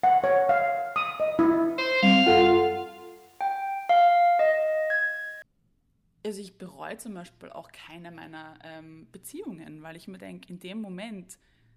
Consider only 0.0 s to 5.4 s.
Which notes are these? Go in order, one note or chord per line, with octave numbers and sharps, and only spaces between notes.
F#5
C#5
F5
D#6
D#5
E4
C5
G3 C4 F5
F#2 F4 A4 F#5
G5
F5
D#5
G#6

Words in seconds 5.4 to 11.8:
also ich bereue zum Beispiel auch keine meiner ähm, Beziehungen, weil ich mir denke, in dem Moment